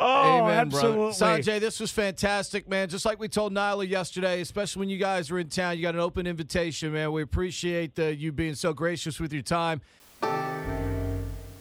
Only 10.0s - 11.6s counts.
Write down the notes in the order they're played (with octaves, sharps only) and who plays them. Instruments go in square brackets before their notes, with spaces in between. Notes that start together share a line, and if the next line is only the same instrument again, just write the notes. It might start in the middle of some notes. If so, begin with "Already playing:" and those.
[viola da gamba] C3 D#3 [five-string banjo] G4 A4
[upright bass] G1 E3 [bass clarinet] F#2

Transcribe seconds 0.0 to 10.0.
Oh, amen, absolutely. brother. Sanjay, this was fantastic, man. Just like we told Nyla yesterday, especially when you guys were in town, you got an open invitation, man. We appreciate uh, you being so gracious with your time.